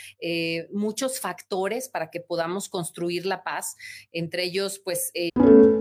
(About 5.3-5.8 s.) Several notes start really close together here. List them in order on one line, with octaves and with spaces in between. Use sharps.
B3 C#4 A4 A3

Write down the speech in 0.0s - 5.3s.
eh, muchos factores para que podamos construir la paz, entre ellos, pues,